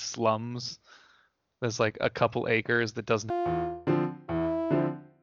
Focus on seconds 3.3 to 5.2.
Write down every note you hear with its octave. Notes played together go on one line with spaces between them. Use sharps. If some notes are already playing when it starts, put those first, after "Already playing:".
Already playing: F4
E2
D3 F3 C4
E2 E4
D3 F3 C4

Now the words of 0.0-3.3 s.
slums there's like a couple acres that doesn't